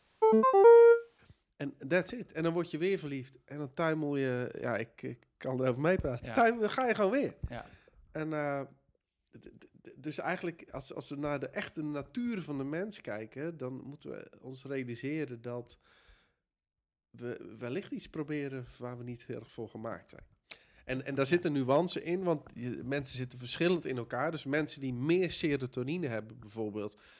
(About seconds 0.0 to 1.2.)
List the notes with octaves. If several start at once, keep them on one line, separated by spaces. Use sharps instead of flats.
A4
A3
C5
G4
A#4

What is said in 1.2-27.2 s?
En that's it. En dan word je weer verliefd. En dan tuimel je, ja, ik, ik kan erover meepraten. Ja. Tuimel, dan ga je gewoon weer. Ja. En eh, dus eigenlijk, als, als we naar de echte natuur van de mens kijken, dan moeten we ons realiseren dat we wellicht iets proberen waar we niet heel erg voor gemaakt zijn. En, en daar zitten nuances in, want je- mensen zitten verschillend in elkaar. Dus mensen die meer serotonine hebben bijvoorbeeld,